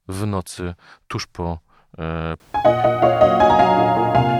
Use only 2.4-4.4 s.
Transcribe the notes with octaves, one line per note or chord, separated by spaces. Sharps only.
G#5
A#2 D#5 F#5
A#2 D#5 F#5
A#2 C#5 F5
F#3 D#5 F#5
F#3 G#5
A#5
F#3 F5 G#5
A#2
A#2
C3 F5 G#5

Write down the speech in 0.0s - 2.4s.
w nocy, tuż po e,